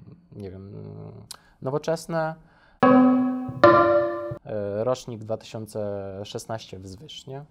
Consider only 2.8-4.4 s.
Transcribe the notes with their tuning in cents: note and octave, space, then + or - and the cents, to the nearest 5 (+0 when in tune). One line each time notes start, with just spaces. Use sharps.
C4 -45 C#5 +0
F4 -30 D5 +0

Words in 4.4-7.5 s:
rocznik 2016 wzwyż, nie?